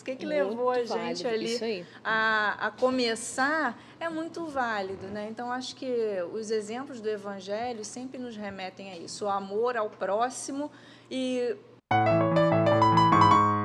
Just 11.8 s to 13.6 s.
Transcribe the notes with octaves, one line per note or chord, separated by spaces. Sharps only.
A2 F#5
E3 E5
C#5
E3 D5
A2 E5
D5
A2
B5
E3
B5
G#2 C#6
B5
G#2 C#6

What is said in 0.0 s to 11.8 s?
O que, que levou a gente ali a, a começar é muito válido, né? Então, acho que os exemplos do Evangelho sempre nos remetem a isso, o amor ao próximo e